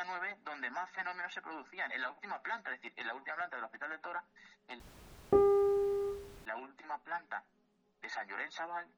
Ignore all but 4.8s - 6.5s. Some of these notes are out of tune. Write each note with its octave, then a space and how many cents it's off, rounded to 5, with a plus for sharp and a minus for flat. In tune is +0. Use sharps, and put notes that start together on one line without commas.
G4 +40